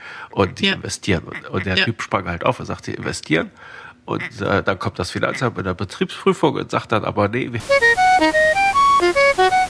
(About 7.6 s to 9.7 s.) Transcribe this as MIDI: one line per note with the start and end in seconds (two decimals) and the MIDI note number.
7.69 7.77 73
7.81 7.92 70
7.97 8.20 78
8.20 8.32 63
8.33 8.52 75
8.54 8.72 79
8.74 8.99 85
9.01 9.10 65
9.15 9.31 73
9.38 9.47 66
9.51 9.63 78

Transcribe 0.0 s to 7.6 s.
und die ja. investieren. Und, und der ja. Typ sprang halt auf und sagte, investieren. Und äh, dann kommt das Finanzamt mit der Betriebsprüfung und sagt dann aber, nee, wir